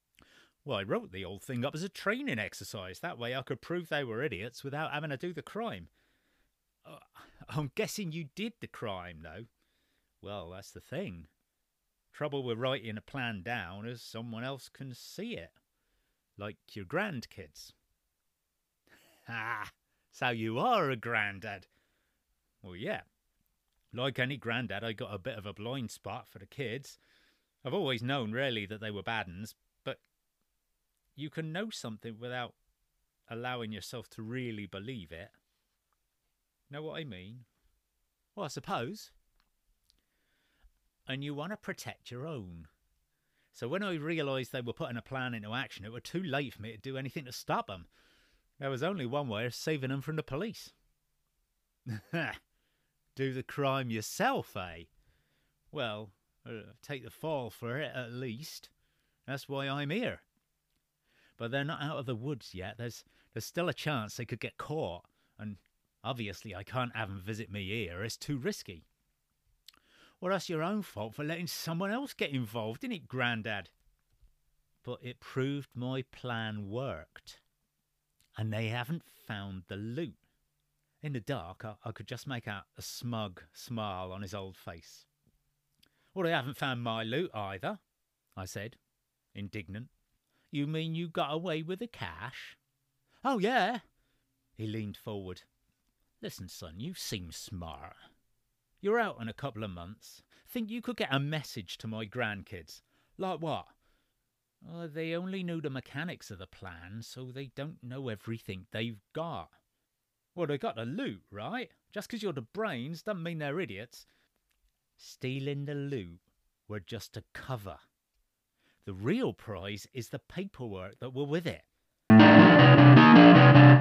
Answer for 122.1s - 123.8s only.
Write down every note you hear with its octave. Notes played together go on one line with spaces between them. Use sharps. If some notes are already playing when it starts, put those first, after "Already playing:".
Already playing: A2
D4 D#4
F3 D#4
C3 D#4
C3 D4
A#3 D#4
F3 D4
C3 D#4
C3 D4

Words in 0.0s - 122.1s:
Well, I wrote the old thing up as a training exercise. That way I could prove they were idiots without having to do the crime. Uh, I'm guessing you did the crime, though. Well, that's the thing. Trouble with writing a plan down is someone else can see it. Like your grandkids. Ah, so you are a granddad. Well, yeah. Like any granddad, I got a bit of a blind spot for the kids. I've always known, really, that they were bad uns, but you can know something without allowing yourself to really believe it. Know what I mean? Well, I suppose and you want to protect your own. So when I realised they were putting a plan into action, it was too late for me to do anything to stop them. There was only one way of saving them from the police. do the crime yourself, eh? Well, uh, take the fall for it at least. That's why I'm here. But they're not out of the woods yet. There's there's still a chance they could get caught, and obviously I can't have them visit me here. It's too risky. Well, that's your own fault for letting someone else get involved, isn't it, Grandad? But it proved my plan worked, and they haven't found the loot. In the dark, I, I could just make out a smug smile on his old face. Well, they haven't found my loot either, I said, indignant. You mean you got away with the cash? Oh, yeah. He leaned forward. Listen, son, you seem smart. You're out in a couple of months. Think you could get a message to my grandkids? Like what? Uh, they only know the mechanics of the plan, so they don't know everything they've got. Well, they got the loot, right? Just 'cause you're the brains doesn't mean they're idiots. Stealing the loot were just a cover. The real prize is the paperwork that were with it.